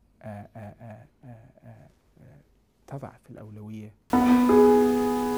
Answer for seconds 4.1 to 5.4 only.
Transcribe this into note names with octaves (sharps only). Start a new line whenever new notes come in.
B3
G#4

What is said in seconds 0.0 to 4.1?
آآ آآ تضع في الأولوية